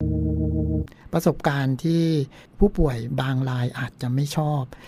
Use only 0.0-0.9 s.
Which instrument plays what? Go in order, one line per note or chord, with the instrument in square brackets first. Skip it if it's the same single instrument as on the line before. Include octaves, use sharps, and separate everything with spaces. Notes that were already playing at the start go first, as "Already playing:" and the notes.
[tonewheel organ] D#2 A2 D#3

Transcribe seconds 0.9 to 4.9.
ประสบการณ์ที่ผู้ป่วยบางรายอาจจะไม่ชอบ